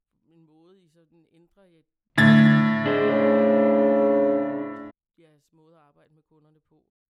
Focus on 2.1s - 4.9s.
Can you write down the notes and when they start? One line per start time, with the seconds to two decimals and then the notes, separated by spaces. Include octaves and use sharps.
2.18 A2 D3 G#6 A6
2.86 G#3 D4 C5
3.10 C#3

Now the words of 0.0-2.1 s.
en måde, I sådan ændrer